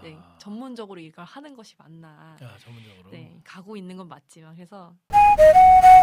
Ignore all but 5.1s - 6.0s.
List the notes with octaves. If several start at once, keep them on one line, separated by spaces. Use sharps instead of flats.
G#5
D#5
F#5
F#5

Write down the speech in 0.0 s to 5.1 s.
근데 전문적으로 이걸 하는 것이 맞나 야, 전문적으로. 네 가고 있는 건 맞지만 그래서